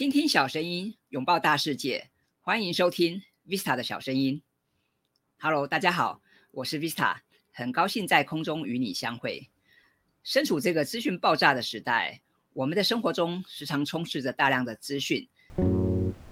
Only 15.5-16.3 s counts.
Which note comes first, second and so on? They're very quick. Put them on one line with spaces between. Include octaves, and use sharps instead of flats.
F#3 F#2 A2